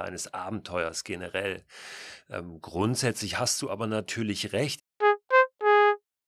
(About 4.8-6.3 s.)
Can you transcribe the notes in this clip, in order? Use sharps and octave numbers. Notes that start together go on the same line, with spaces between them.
G#4
C5
G#4